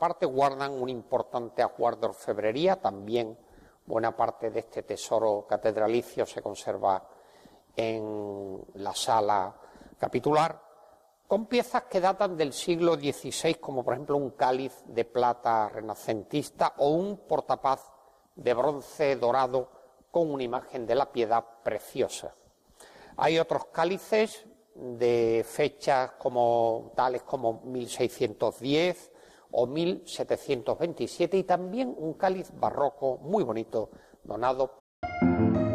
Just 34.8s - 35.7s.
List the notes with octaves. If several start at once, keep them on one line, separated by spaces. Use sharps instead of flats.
F5
F2
A2
D#5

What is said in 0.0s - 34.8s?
parte, guardan un importante ajuar de orfebrería, también buena parte de este tesoro catedralicio se conserva en la sala capitular, con piezas que datan del siglo XVI, como por ejemplo un cáliz de plata renacentista o un portapaz de bronce dorado con una imagen de la piedad preciosa. Hay otros cálices de fechas como tales como 1610 o 1727 y también un cáliz barroco muy bonito donado